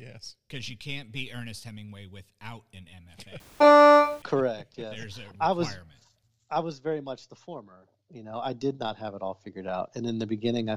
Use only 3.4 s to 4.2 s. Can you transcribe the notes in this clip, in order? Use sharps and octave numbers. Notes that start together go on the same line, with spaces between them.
D4